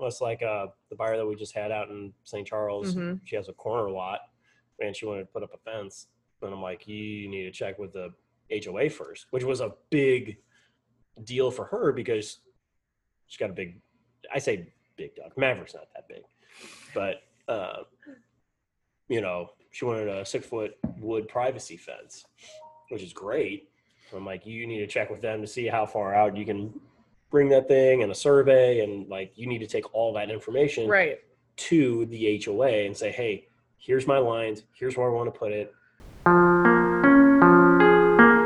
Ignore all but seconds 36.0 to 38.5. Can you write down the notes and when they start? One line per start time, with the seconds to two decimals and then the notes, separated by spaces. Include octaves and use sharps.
36.26 F3
36.65 A#3
37.04 C#4
37.42 F3
37.80 G#4
38.19 A#3